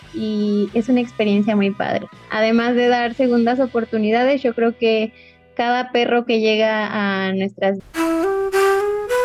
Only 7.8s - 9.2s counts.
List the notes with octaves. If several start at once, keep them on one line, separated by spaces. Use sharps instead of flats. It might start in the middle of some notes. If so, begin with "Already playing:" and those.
E4
G4
G4
G#4
B4